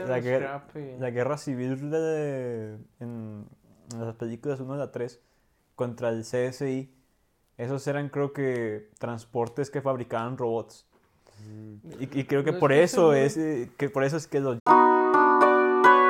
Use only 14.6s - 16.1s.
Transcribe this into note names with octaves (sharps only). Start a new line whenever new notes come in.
B3 D#4 F#4
D4
F#4 D5 D6
B4 C#5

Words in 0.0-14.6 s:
guerra, y- la guerra civil de, en, en las películas 1 a la 3 contra el CSI, esos eran creo que transportes que fabricaban robots. Y, y creo que No por eso es eh, que por eso es que los